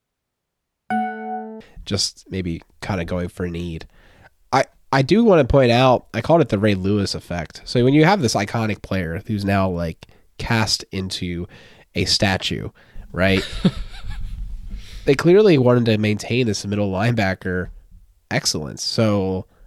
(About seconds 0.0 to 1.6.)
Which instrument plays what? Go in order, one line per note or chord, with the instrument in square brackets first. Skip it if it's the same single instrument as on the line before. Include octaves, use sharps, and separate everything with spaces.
[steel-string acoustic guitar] A3 [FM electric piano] F#5